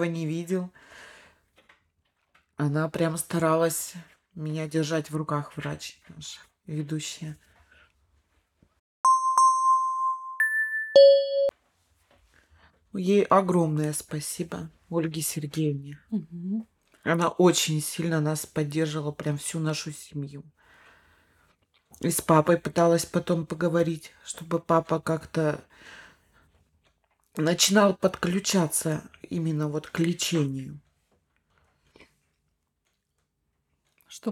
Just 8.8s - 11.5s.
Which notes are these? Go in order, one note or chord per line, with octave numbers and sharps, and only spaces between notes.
C6
C6
A6
C#5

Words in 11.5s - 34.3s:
Ей огромное спасибо, Ольге Сергеевне. Угу. Она очень сильно нас поддерживала, прям всю нашу семью. И с папой пыталась потом поговорить, чтобы папа как-то начинал подключаться именно вот к лечению. Что